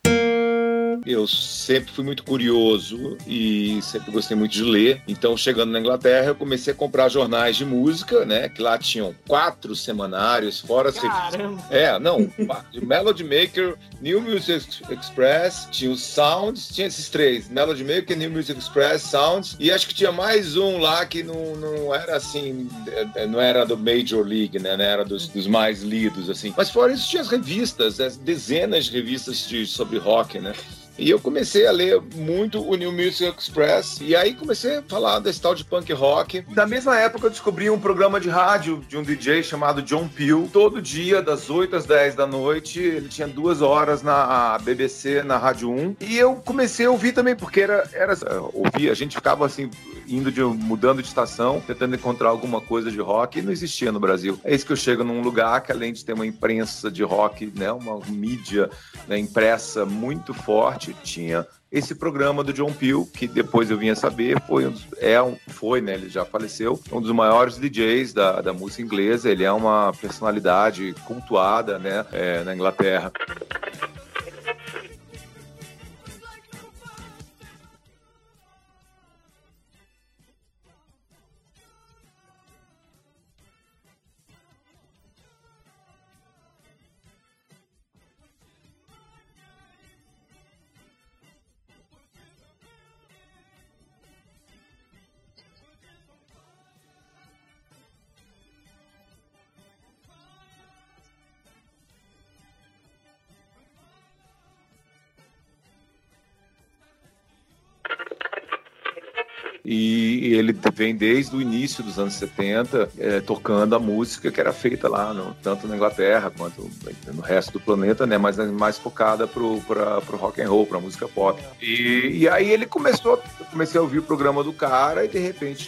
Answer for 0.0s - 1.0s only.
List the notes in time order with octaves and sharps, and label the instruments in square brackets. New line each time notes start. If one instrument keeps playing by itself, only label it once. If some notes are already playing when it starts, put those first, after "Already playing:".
[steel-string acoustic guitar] A#3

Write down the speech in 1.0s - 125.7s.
Eu sempre fui muito curioso e sempre gostei muito de ler. Então, chegando na Inglaterra, eu comecei a comprar jornais de música, né? Que lá tinham quatro semanários, fora as revistas. É, não, Melody Maker, New New Music Express, tinha o Sounds, tinha esses três, Melody Maker, New Music Express, Sounds, e acho que tinha mais um lá que não, não era assim, é, não era do Major League, né, era dos, dos mais lidos, assim. Mas fora isso tinha as revistas, as dezenas de revistas de, sobre rock, né. E eu comecei a ler muito o New Music Express. E aí comecei a falar desse tal de punk rock. Na mesma época eu descobri um programa de rádio de um DJ chamado John Peel. Todo dia, das 8 às 10 da noite, ele tinha duas horas na BBC, na Rádio 1. E eu comecei a ouvir também, porque era, era ouvir, a gente ficava assim, indo de mudando de estação, tentando encontrar alguma coisa de rock, e não existia no Brasil. É isso que eu chego num lugar que além de ter uma imprensa de rock, né, uma mídia né, impressa muito forte, tinha esse programa do John Peel, que depois eu vinha saber, foi, um dos- é um, foi, né, ele já faleceu, um dos maiores DJs da, da música inglesa, ele é uma personalidade cultuada, né, é, na Inglaterra. E ele vem desde o início dos anos 70 eh, tocando a música que era feita lá, no- tanto na Inglaterra quanto no resto do planeta, né? Mas mais focada pro, pra, pro rock and roll, pra música pop. E, e aí ele começou, comecei a ouvir o programa do cara e de repente